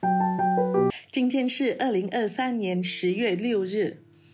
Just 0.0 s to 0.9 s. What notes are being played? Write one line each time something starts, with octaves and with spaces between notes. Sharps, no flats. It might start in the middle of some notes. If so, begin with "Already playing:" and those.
F#3 G5
A5
F#3 G5
B4
B2 G4